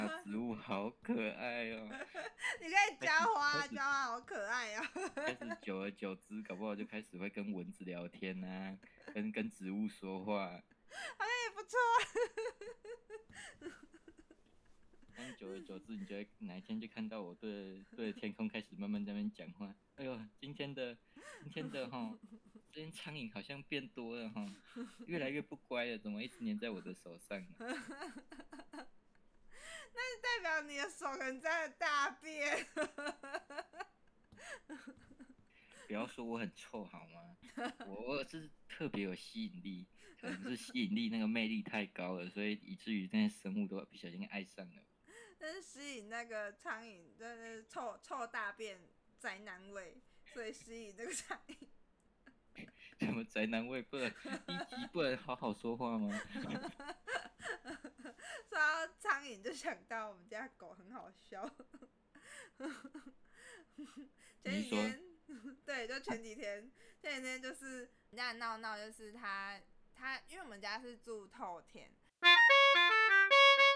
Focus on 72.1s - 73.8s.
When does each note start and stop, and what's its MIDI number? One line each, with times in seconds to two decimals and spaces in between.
72.24 72.32 65
72.36 72.48 82
72.49 72.70 73
72.75 72.86 65
72.90 73.07 69
73.09 73.23 67
73.31 73.52 73
73.58 73.71 73